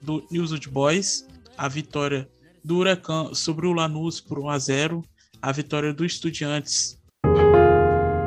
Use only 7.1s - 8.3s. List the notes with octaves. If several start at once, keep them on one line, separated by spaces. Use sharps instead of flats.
F1 D#2 D#3 G#4
G#4
F4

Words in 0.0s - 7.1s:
do News Old Boys, a vitória do Huracan sobre o Lanús por 1 a 0 a vitória do Estudiantes